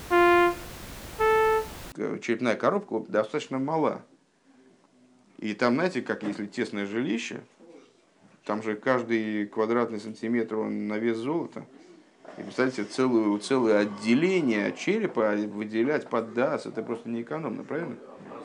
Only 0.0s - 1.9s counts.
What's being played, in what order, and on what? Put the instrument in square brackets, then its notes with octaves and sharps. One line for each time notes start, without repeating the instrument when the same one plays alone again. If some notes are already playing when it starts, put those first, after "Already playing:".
[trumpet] F4
A4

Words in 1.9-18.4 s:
черепная коробка достаточно мала. И там, знаете, как если тесное жилище, там же каждый квадратный сантиметр он на вес золота. И представьте, целую, целое отделение черепа выделять под дас, это просто неэкономно, правильно?